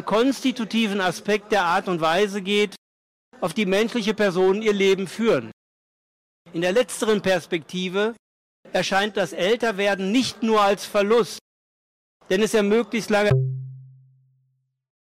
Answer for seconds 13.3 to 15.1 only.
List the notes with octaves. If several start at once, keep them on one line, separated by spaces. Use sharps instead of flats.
C3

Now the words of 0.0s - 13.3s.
konstitutiven Aspekt der Art und Weise geht, auf die menschliche Personen ihr Leben führen. In der letzteren Perspektive erscheint das Älterwerden nicht nur als Verlust, denn es ja möglichst lange